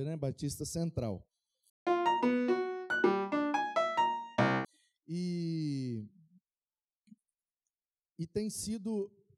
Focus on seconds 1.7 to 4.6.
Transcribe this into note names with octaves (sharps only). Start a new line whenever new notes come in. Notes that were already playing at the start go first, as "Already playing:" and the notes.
F4
A#5
B3
F#4
F#6
G3
D4
G#5
E5
A#5
C2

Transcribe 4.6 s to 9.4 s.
E, e tem sido